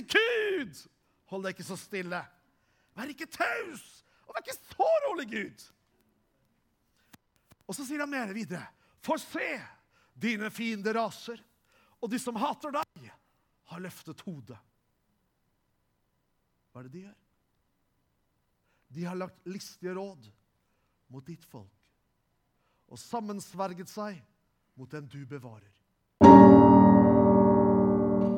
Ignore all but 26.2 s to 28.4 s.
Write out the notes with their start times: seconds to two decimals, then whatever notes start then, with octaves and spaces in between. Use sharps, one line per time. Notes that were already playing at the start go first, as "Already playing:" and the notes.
26.21 D#1 G2 C#4 A#5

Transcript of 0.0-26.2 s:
'Gud, hold deg ikke så stille. Vær ikke taus, og vær ikke så rolig, Gud.' Og så sier han mer videre. For se, dine fiender raser, og de som hater deg, har løftet hodet. Hva er det de gjør? De har lagt listige råd mot ditt folk og sammensverget seg mot den du bevarer.